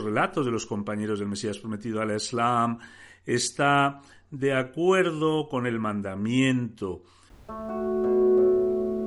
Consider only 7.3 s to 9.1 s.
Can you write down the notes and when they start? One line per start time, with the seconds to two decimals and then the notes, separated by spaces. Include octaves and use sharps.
7.49 A3
7.69 F#4
8.04 B2
8.37 A2